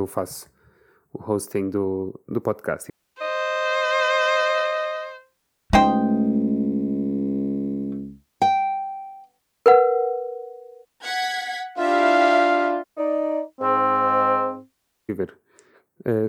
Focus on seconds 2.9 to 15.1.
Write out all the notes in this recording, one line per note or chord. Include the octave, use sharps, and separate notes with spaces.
C5 D#5
C#2 A3 D#4 C5 G5
G5
A#4 B4 F#5
F#5 G#6 B6
D4 E4 F4 G4 E5 F5
D#4 D5
G#2 C4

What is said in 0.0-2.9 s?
eu faço o hosting do, do podcast